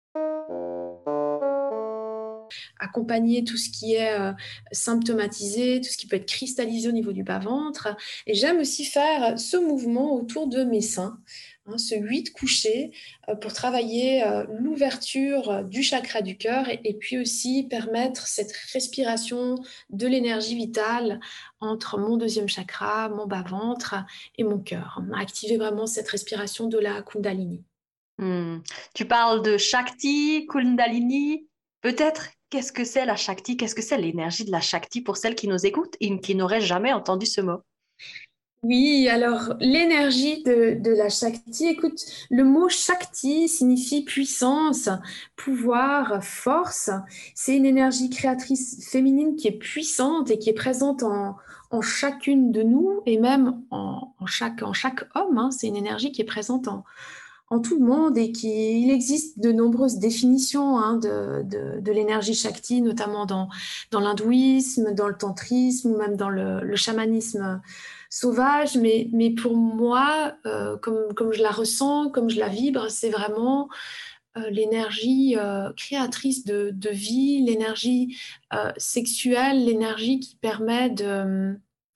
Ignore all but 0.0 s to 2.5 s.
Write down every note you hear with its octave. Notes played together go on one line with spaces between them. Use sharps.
D#4
F2
D3
C#4
A3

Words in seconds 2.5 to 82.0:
accompagner tout ce qui est symptomatisé, tout ce qui peut être cristallisé au niveau du bas-ventre. Et j'aime aussi faire ce mouvement autour de mes seins. Hein, ce 8 couché euh, pour travailler euh, l'ouverture du chakra du cœur et, puis aussi permettre cette respiration de l'énergie vitale entre mon deuxième chakra, mon bas-ventre et mon cœur. Activer vraiment cette respiration de la Kundalini. Hmm. Tu parles de Shakti, Kundalini. Peut-être qu'est-ce que c'est la Shakti? Qu'est-ce que c'est l'énergie de la Shakti pour celles qui nous écoutent et qui n'auraient jamais entendu ce mot? Oui, alors l'énergie de, de, la Shakti, écoute, le mot Shakti signifie puissance, pouvoir, force. C'est une énergie créatrice féminine qui est puissante et qui est présente en, en chacune de nous et même en, en chaque, en chaque homme. Hein. C'est une énergie qui est présente en, en tout le monde et qu'il existe de nombreuses définitions hein, de, de, de l'énergie Shakti, notamment dans, dans l'hindouisme, dans le tantrisme ou même dans le, le chamanisme sauvage, mais, mais pour moi, euh, comme, je la ressens, comme je la vibre, c'est vraiment euh, l'énergie euh, créatrice de, vie, l'énergie sexuelle, l'énergie qui permet